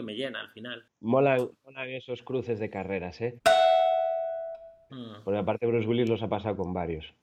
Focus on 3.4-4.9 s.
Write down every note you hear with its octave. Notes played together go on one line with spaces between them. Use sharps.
E5 F#5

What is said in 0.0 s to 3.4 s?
que me llena al final. Molan, molan esos cruces de carreras, ¿eh?